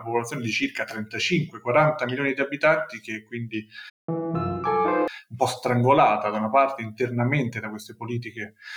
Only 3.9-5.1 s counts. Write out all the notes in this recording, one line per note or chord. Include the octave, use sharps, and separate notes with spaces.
E3
C2 F#2 F4 E6
A4 G#5 D6
D#4 F4 B4 C5